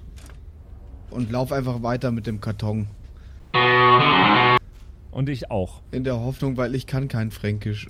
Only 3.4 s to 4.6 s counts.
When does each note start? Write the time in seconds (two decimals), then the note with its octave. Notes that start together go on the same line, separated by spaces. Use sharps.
3.55 B2
4.00 D3
4.12 F#2
4.23 G#2
4.34 B2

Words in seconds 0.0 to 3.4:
Und lauf einfach weiter mit dem Karton.